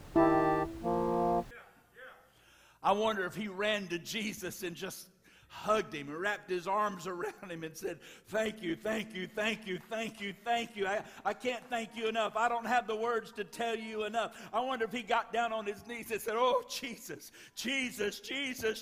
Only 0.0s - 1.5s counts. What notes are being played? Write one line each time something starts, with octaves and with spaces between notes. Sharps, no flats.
D#3 E4 G4 A5
F3 A#3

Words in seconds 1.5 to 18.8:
I wonder if he ran to Jesus and just hugged him and wrapped his arms around him and said, Thank you, thank you, thank you, thank you, thank you. I, I can't thank you enough. I don't have the words to tell you enough. I wonder if he got down on his knees and said, Oh, Jesus, Jesus, Jesus,